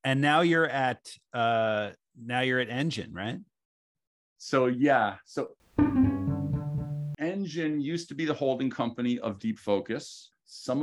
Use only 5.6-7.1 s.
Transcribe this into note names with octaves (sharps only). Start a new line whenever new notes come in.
G2 D4
C#4
C4
G2 C#4
D3
D3
D3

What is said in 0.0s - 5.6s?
and now you're at uh now you're at Engine, right? So yeah, so